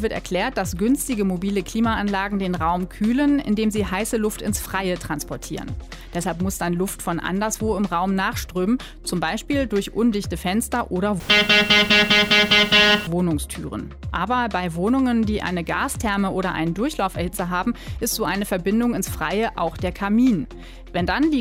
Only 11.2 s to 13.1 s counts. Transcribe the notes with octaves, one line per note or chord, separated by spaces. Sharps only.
G#3
G#3
G#3
G#3
G#3
G#3
G#3
G#3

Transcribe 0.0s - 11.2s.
wird erklärt, dass günstige mobile Klimaanlagen den Raum kühlen, indem sie heiße Luft ins Freie transportieren. Deshalb muss dann Luft von anderswo im Raum nachströmen, zum Beispiel durch undichte Fenster oder